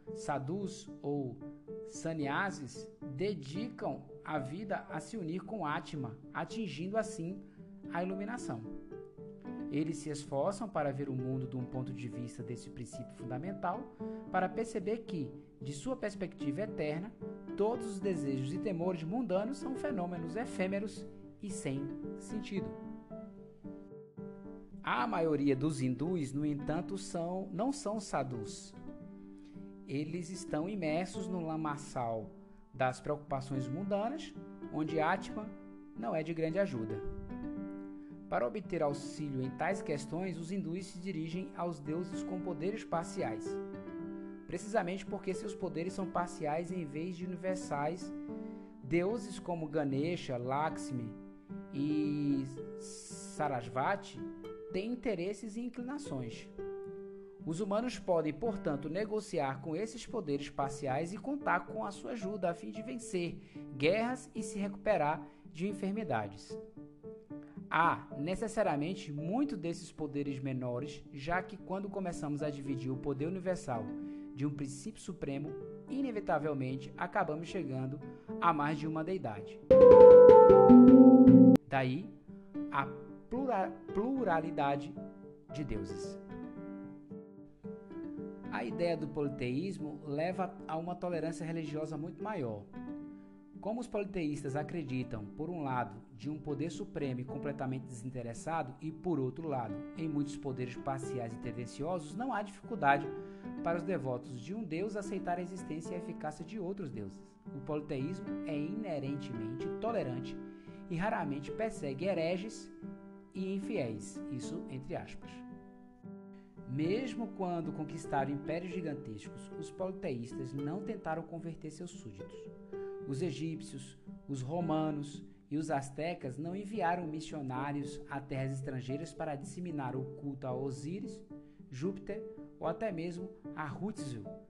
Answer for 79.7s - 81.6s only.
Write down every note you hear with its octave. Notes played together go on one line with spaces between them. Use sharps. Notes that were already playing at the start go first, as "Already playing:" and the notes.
D3 G3 C5
B4
A4
B4
B4
A4
C3 G3 G4
B3
C4
B2 F#3 A3 C4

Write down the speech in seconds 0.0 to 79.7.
sadhus ou sannyasis dedicam a vida a se unir com Atma, atingindo assim a iluminação. Eles se esforçam para ver o mundo de um ponto de vista desse princípio fundamental, para perceber que, de sua perspectiva eterna, todos os desejos e temores mundanos são fenômenos efêmeros e sem sentido. A maioria dos hindus, no entanto, são, não são sadhus. Eles estão imersos no lamaçal das preocupações mundanas, onde Atma não é de grande ajuda. Para obter auxílio em tais questões, os hindus se dirigem aos deuses com poderes parciais. precisamente porque seus poderes são parciais em vez de universais. Deuses como Ganesha, Lakshmi e Sarasvati têm interesses e inclinações. Os humanos podem, portanto, negociar com esses poderes parciais e contar com a sua ajuda a fim de vencer guerras e se recuperar de enfermidades. Há necessariamente muito desses poderes menores, já que quando começamos a dividir o poder universal de um princípio supremo, inevitavelmente acabamos chegando a mais de uma deidade.